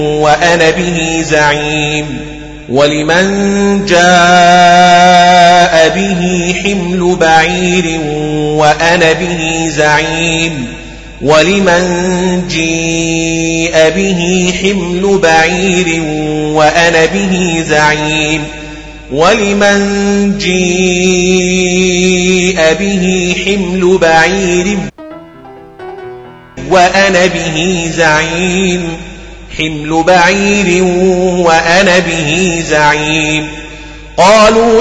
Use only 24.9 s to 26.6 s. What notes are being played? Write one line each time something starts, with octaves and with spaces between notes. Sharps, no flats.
D#4
E2 E4
C3
G4
E3
E2 F#4
G4
B2 F#4
E2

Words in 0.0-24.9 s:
وأنا به زعيم ولمن جاء به حمل بعير وأنا به زعيم ولمن جيء به حمل بعير وأنا به زعيم ولمن جيء به حمل بعير